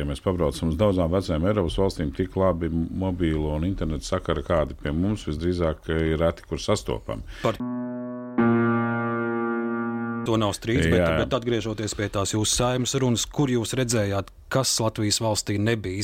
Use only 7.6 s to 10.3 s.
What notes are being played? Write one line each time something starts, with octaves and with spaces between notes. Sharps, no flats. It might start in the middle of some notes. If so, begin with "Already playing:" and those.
Already playing: B2
A#2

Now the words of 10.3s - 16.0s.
to nav strīds, bet, bet atgriežoties pie tās jūsu saimnes runas, kur jūs redzējāt, kas Latvijas valstī nebija